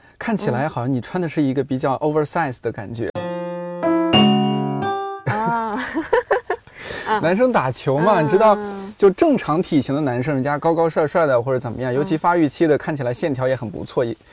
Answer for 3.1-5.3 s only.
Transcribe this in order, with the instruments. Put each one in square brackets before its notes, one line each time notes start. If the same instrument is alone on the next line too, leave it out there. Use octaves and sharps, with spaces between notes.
[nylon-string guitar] F3
[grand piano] E4
[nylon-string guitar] C#3 G#3 F#4 [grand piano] F7
[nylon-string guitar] G4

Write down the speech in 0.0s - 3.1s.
看起来好像你穿的是一个比较 oversize 的感觉。